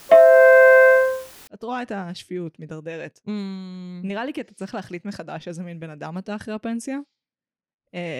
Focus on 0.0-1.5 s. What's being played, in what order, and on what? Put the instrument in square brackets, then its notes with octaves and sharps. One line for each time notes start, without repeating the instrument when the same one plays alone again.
[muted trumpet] C5 [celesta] E5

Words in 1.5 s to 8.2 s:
את רואה את השפיות מידרדרת. Mm, נראה לי כי אתה צריך להחליט מחדש איזה מין בן אדם אתה אחרי הפנסיה. Uh,